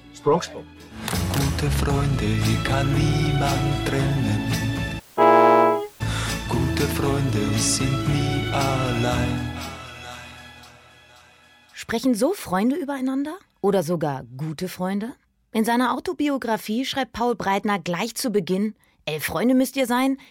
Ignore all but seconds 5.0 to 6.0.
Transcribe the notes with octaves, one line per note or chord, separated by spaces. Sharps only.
A#2 E4 G#4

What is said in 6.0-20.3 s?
Gute Freunde sind nie allein. Sprechen so Freunde übereinander? Oder sogar gute Freunde? In seiner Autobiografie schreibt Paul Breitner gleich zu Beginn, Elf Freunde müsst ihr sein?